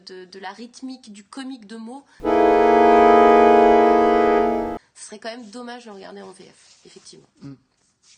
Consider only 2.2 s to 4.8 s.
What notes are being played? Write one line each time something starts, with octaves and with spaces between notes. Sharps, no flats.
A#3 D#4 E4 G#4 A4 B4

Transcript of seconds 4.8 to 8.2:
ce serait quand même dommage de regarder en VF, effectivement. Mm